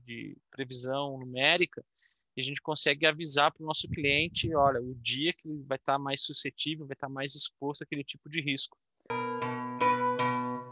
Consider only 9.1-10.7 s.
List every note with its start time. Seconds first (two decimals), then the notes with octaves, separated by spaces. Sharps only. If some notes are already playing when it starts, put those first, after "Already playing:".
Already playing: B2 A#4
9.42 B2
9.80 B2 B4
10.19 B2